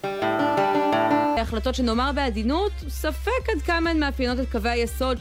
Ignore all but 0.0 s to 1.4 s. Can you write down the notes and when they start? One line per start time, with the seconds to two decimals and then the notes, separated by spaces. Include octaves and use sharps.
0.04 G3
0.22 A2
0.39 D4
0.57 G3
0.75 D4
0.92 A2
1.11 D4